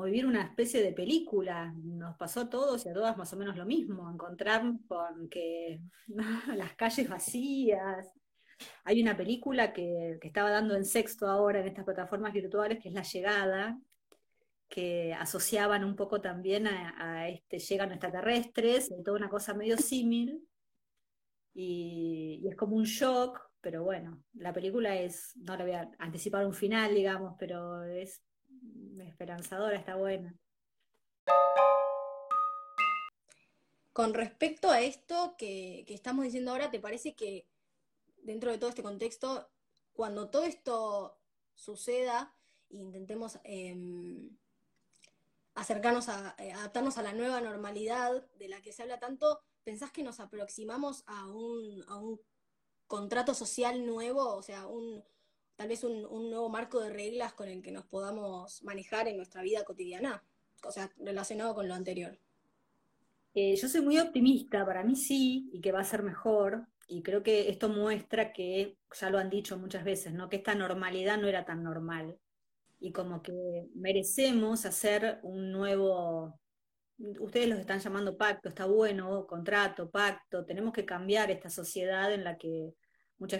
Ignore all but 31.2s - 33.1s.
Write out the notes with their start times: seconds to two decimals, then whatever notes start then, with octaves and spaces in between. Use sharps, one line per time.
31.27 C#5 D5 F5 A5 D#6
31.56 C#5 D5 G5 G#5 C6 D#6
32.31 D#6
32.78 D#6 C7 E7 F7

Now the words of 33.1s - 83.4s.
Con respecto a esto que, estamos diciendo ahora, ¿te parece que dentro de todo este contexto, cuando todo esto suceda e intentemos em, acercarnos a, eh, adaptarnos a la nueva normalidad de la que se habla tanto, ¿pensás que nos aproximamos a un contrato social nuevo? O sea, un, tal vez un, nuevo marco de reglas con el que nos podamos manejar en nuestra vida cotidiana, o sea, relacionado con lo anterior. Eh, yo soy muy optimista, para mí sí, y que va a ser mejor, y creo que esto muestra que, ya lo han dicho muchas veces, ¿no? que esta normalidad no era tan normal, y como que merecemos hacer un nuevo, ustedes los están llamando pacto, está bueno, contrato, pacto, tenemos que cambiar esta sociedad en la que mucha